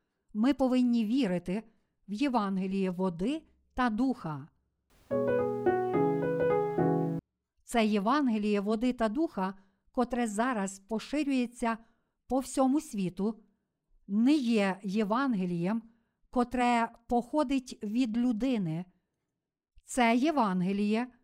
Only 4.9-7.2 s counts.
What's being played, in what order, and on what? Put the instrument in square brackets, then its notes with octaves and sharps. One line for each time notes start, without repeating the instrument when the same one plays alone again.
[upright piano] B2 G#3 C#5
B4
G#4
F#4
C#3 E3 G#3 G#4
B4
B4
G#4
C#3 E3 G#3 F#4